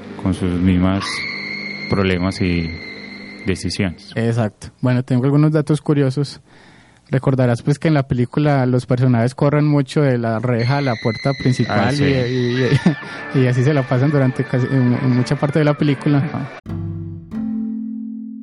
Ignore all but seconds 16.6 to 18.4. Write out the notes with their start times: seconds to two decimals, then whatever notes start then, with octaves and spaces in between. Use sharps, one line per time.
16.66 G1 E3
17.31 A3 C4